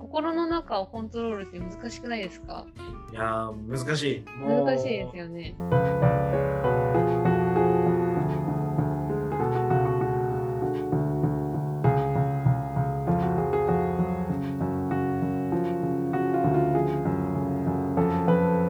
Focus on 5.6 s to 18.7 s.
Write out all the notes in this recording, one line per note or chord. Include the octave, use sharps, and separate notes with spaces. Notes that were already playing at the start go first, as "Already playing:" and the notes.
Already playing: F2
C#2 B4
C#2 D5
G#3 C#5
B2 B4
F3 G#4
F2 F#4
F3 G#4
F2
D2
D2
D2
G#3
G#4
B2 A4
F#4
C#2 F#4
F#4
G#3 F#4
G#3
D3 F#4
D2
D2
D2
C#2 G#4
C#2
C#2
C#2
F2 F4
F#4
F2 G#4
G#4
F2 F#4
F#3
C#3
F#2
C#3 F#4
F#2
F3
C#3
C#3 F#4
F4
D2
F4
F3 G#4
F#2
C#3
F#2
F2 A4
F2 B4